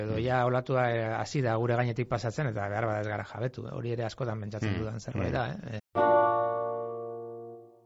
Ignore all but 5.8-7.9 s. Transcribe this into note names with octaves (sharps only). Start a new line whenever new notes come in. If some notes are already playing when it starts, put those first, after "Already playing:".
A#2 A#3 D4 F#4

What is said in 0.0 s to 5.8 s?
Edo ja olatua hasi da gure gainetik pasatzen eta behar bada ez gara jabetu. Hori ere askotan pentsatzen mm. dudan zerbait da, eh?